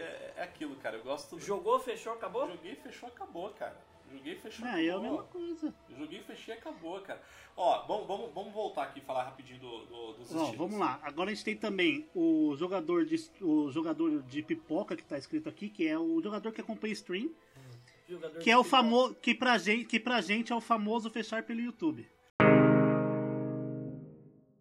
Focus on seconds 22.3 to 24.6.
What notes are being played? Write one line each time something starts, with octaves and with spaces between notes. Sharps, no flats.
C3 D#3 G#3